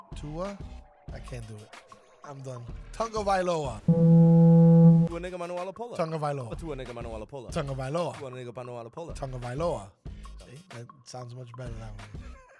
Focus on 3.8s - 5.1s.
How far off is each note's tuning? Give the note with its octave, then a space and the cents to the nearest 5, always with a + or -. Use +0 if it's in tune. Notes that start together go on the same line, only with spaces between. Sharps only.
E3 +15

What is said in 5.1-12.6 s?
Tua Nigga Manualapola. Tunga Vailoa. Tua Nigga Manualapola. Tunga Vailoa. Tua Nigga Manualapola. Tunga Vailoa. See, that sounds much better that way.